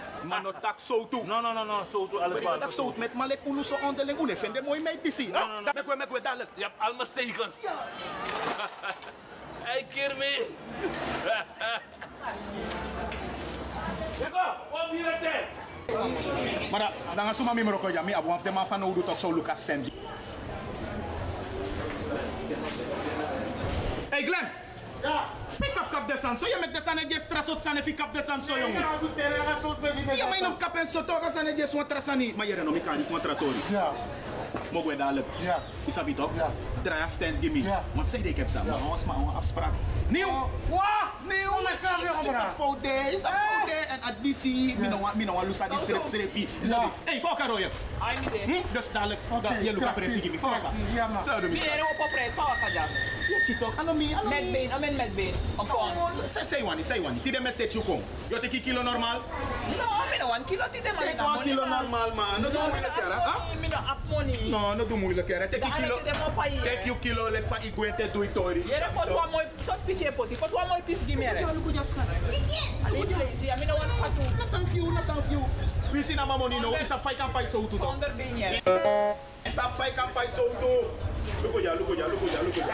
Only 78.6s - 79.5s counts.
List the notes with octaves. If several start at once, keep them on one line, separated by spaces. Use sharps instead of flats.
F#3
E4
G#3